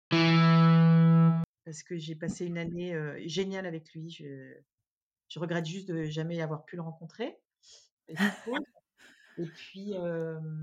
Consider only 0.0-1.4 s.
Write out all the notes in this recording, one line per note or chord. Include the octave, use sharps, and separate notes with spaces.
E3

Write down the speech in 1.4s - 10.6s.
parce que j'ai passé une année euh, géniale avec lui. Je, je, regrette juste de jamais avoir pu le rencontrer. Et, puis,